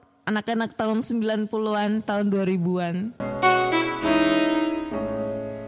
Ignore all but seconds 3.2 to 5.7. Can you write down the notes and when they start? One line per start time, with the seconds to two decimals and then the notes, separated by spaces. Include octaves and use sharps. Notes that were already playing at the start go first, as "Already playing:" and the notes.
Already playing: B2 G#3 C#4 G#4
3.42 F#4
3.72 E4
4.02 E3 G#3 C#4 D#4 E4
4.91 A2 G#3 C#4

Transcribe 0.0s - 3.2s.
anak-anak tahun 90-an, tahun 2000-an,